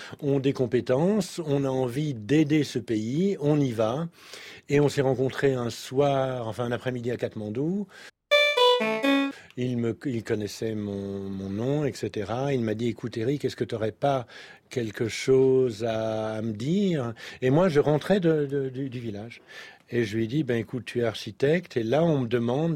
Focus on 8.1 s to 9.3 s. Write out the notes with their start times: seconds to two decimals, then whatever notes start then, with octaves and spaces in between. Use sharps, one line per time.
8.32 D5
8.57 B4
8.81 A3
9.04 C#4